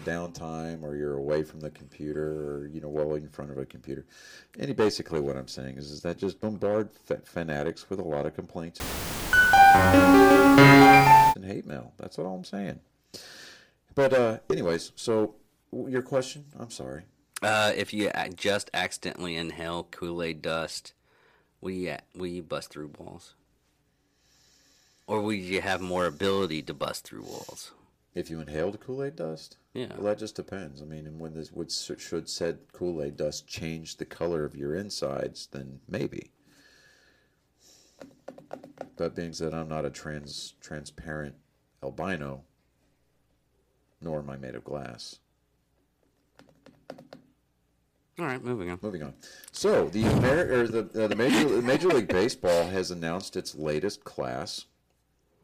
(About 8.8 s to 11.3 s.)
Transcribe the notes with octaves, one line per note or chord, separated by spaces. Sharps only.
F#6
G5
F#2
C#4
G4
C#4
C#3
G5
D7
A5